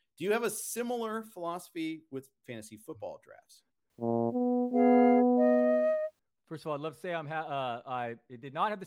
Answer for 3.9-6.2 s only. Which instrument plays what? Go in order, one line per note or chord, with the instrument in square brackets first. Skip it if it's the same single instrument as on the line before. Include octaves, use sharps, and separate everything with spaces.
[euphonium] A#2
B3
[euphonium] B3 [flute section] G#4 F5
[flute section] D#5